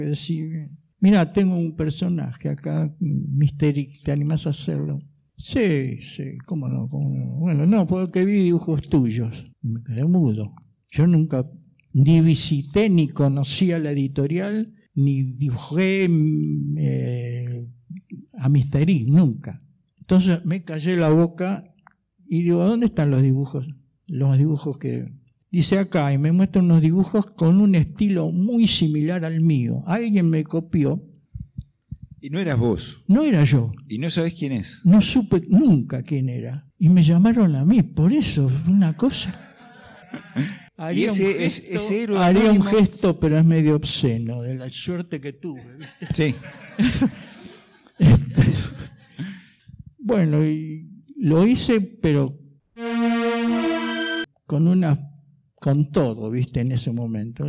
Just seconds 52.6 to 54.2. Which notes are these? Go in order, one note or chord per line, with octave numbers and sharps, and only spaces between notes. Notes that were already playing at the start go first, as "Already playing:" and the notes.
A#3
E4
G6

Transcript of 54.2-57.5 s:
con una con todo, viste, en ese momento.